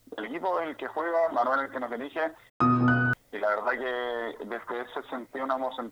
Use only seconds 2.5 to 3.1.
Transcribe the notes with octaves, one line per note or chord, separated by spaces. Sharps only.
B2 D#6
B2
F#6